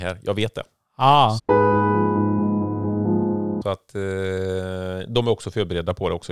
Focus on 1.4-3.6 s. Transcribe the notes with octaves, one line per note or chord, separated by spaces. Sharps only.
G#2 G#4 B4
G#2
F3
G#2
G#2
G#2
G#2
F3